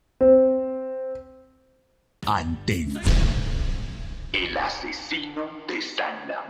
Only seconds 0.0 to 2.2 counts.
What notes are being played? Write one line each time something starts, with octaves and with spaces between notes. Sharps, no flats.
C4